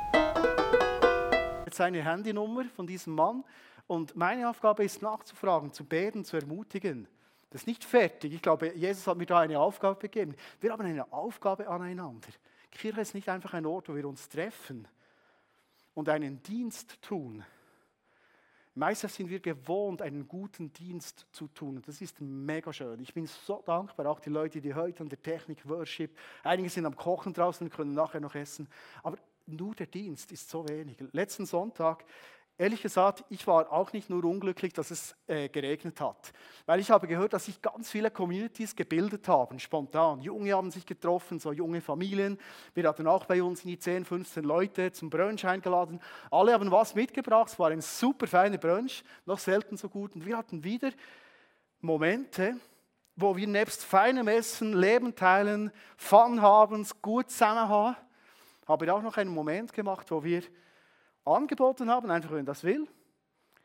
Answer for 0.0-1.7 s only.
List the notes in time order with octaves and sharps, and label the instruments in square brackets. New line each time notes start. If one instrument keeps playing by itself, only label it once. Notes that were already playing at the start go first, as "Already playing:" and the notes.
Already playing: [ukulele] G#5
[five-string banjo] D#4 F4 [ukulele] E5
[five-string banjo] E4 F#4
[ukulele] B4
[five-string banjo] G4 A4
[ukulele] B4
[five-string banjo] F#4 G#4
[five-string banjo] F4 G4 [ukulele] B4
[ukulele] E5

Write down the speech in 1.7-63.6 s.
jetzt eine Handynummer von diesem Mann und meine Aufgabe ist nachzufragen, zu beten, zu ermutigen. Das ist nicht fertig. Ich glaube, Jesus hat mir da eine Aufgabe gegeben. Wir haben eine Aufgabe aneinander. Kirche ist nicht einfach ein Ort, wo wir uns treffen und einen Dienst tun, Meistens sind wir gewohnt, einen guten Dienst zu tun. Das ist mega schön. Ich bin so dankbar, auch die Leute, die heute an der Technik Worship, einige sind am Kochen draußen und können nachher noch essen. Aber nur der Dienst ist so wenig. Letzten Sonntag Ehrlich gesagt, ich war auch nicht nur unglücklich, dass es äh, geregnet hat, weil ich habe gehört, dass sich ganz viele Communities gebildet haben, spontan. Junge haben sich getroffen, so junge Familien. Wir hatten auch bei uns die 10, 15 Leute zum Brunch eingeladen. Alle haben was mitgebracht, es war ein super feiner Brunch, noch selten so gut. Und wir hatten wieder Momente, wo wir nebst feinem Essen, Leben teilen, Fun haben, gut zusammen haben, habe ich auch noch einen Moment gemacht, wo wir angeboten haben, einfach wenn das will,